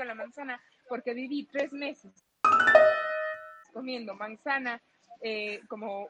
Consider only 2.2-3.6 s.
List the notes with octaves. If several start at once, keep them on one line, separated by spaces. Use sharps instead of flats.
D#6
E6
F#6
A6
D#5